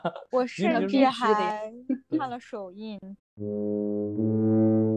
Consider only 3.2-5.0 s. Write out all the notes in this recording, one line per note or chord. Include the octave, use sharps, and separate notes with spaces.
G#2
A2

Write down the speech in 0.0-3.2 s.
我甚至还看了首映，